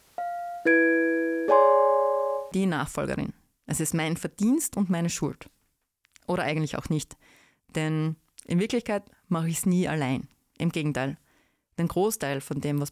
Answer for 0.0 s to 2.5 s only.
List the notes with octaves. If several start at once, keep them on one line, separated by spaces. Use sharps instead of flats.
F5
E4 B4 G#6 D7
G#4 C#5 D5 G#5 C6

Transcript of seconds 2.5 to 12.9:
die Nachfolgerin. Es ist mein Verdienst und meine Schuld. Oder eigentlich auch nicht. Denn in Wirklichkeit mache ich es nie allein. Im Gegenteil. Den Großteil von dem, was